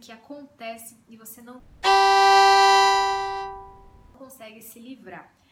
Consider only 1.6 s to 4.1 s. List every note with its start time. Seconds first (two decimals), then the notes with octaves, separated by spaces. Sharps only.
1.83 G4 B5